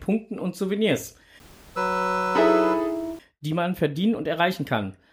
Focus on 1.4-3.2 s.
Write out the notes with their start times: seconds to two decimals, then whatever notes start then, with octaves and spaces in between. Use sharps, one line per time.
1.76 F#3 B4 E6
2.35 D#4 E4 G#4 A4 E5 B5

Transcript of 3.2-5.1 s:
die man verdienen und erreichen kann.